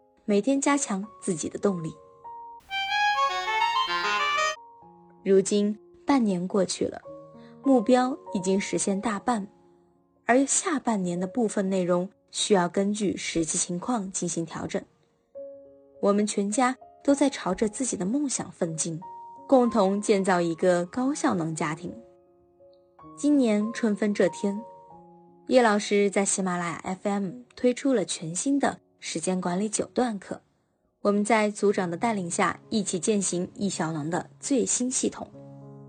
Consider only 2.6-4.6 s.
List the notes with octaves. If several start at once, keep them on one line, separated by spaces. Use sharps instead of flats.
G5
G#5
C#5
F#4
A4
A#5
C6
F3
G#3
D5
D#5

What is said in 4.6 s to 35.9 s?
如今半年过去了，目标已经实现大半，而下半年的部分内容需要根据实际情况进行调整。我们全家都在朝着自己的梦想奋进，共同建造一个高效能家庭。今年春分这天，叶老师在喜马拉雅 FM 推出了全新的。时间管理九段课，我们在组长的带领下一起践行易效能的最新系统。